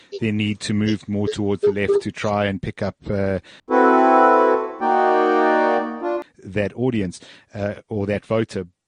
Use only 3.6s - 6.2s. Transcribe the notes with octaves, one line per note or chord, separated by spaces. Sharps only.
C4 E4 F#4 A4 B4
A#3 D#4 F#4 D5 G5
D4 F4